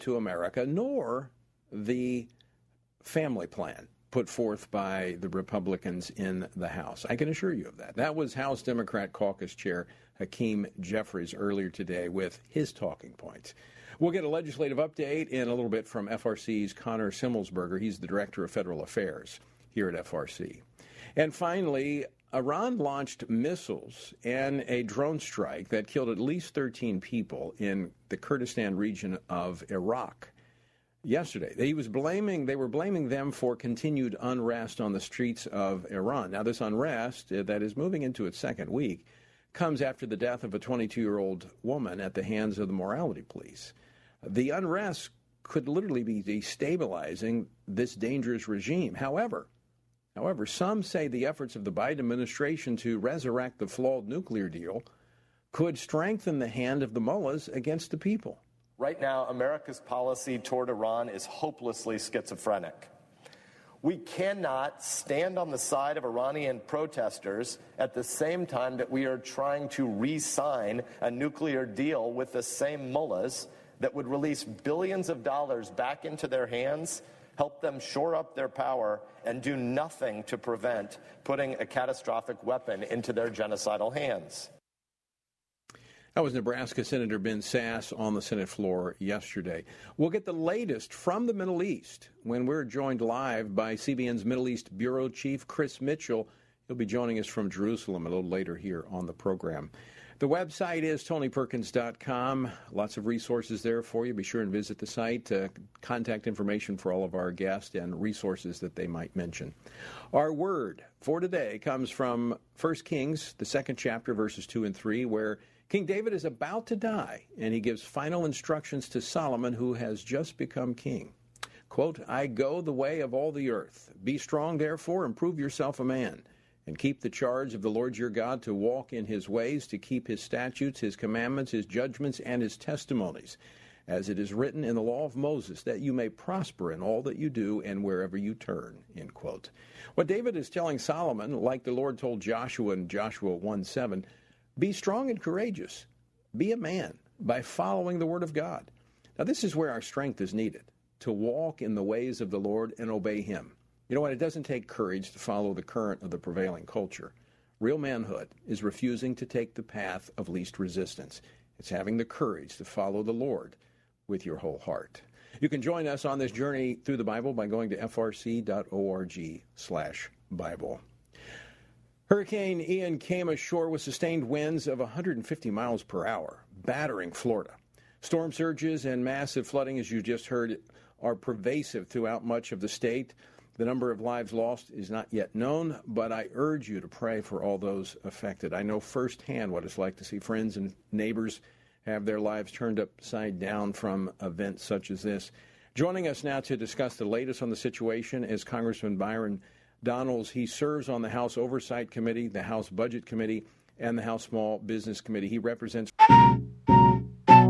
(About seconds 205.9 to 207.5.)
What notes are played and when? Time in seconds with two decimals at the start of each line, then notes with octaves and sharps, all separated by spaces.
206.00 A5
206.09 C#2 B2 F#3 A#5
206.68 C#2 B2 F#3 A#5
207.28 B2 F#3 A5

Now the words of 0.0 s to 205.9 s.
to America nor the family plan put forth by the Republicans in the House. I can assure you of that. That was House Democrat Caucus Chair Hakeem Jeffries earlier today with his talking points. We'll get a legislative update in a little bit from FRC's Connor Semelsberger. He's the Director of Federal Affairs here at FRC. And finally, Iran launched missiles and a drone strike that killed at least 13 people in the Kurdistan region of Iraq yesterday. He was blaming they were blaming them for continued unrest on the streets of Iran. Now this unrest uh, that is moving into its second week comes after the death of a 22-year-old woman at the hands of the morality police. The unrest could literally be destabilizing this dangerous regime. However, however, some say the efforts of the Biden administration to resurrect the flawed nuclear deal could strengthen the hand of the mullahs against the people. Right now, America's policy toward Iran is hopelessly schizophrenic. We cannot stand on the side of Iranian protesters at the same time that we are trying to re sign a nuclear deal with the same mullahs that would release billions of dollars back into their hands, help them shore up their power, and do nothing to prevent putting a catastrophic weapon into their genocidal hands. That was Nebraska Senator Ben Sasse on the Senate floor yesterday. We'll get the latest from the Middle East when we're joined live by CBN's Middle East Bureau Chief Chris Mitchell. He'll be joining us from Jerusalem a little later here on the program. The website is tonyperkins.com. Lots of resources there for you. Be sure and visit the site. Uh, contact information for all of our guests and resources that they might mention. Our word for today comes from 1 Kings, the second chapter, verses 2 and 3, where King David is about to die, and he gives final instructions to Solomon, who has just become king. Quote, I go the way of all the earth. Be strong, therefore, and prove yourself a man, and keep the charge of the Lord your God to walk in his ways, to keep his statutes, his commandments, his judgments, and his testimonies, as it is written in the law of Moses, that you may prosper in all that you do and wherever you turn. End quote. What David is telling Solomon, like the Lord told Joshua in Joshua 1 7, be strong and courageous. Be a man by following the word of God. Now, this is where our strength is needed to walk in the ways of the Lord and obey Him. You know what? It doesn't take courage to follow the current of the prevailing culture. Real manhood is refusing to take the path of least resistance. It's having the courage to follow the Lord with your whole heart. You can join us on this journey through the Bible by going to frc.org/bible. Hurricane Ian came ashore with sustained winds of 150 miles per hour, battering Florida. Storm surges and massive flooding, as you just heard, are pervasive throughout much of the state. The number of lives lost is not yet known, but I urge you to pray for all those affected. I know firsthand what it's like to see friends and neighbors have their lives turned upside down from events such as this. Joining us now to discuss the latest on the situation is Congressman Byron Donalds. He serves on the House Oversight Committee, the House Budget Committee, and the House Small Business Committee. He represents